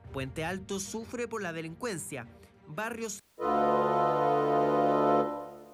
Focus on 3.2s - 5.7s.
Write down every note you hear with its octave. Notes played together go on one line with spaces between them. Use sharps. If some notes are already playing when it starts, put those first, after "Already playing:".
D2 D3 F4 A4 B4 D#5